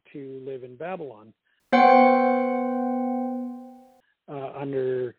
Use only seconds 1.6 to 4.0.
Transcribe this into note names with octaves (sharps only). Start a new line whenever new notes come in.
B3 C5 F#5 G5 C#7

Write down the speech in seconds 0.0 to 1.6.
to live in Babylon